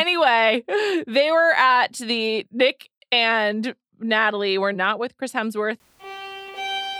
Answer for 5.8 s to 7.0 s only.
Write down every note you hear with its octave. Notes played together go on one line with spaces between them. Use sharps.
G4
G5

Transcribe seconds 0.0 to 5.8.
Anyway, they were at the Nick and Natalie were not with Chris Hemsworth.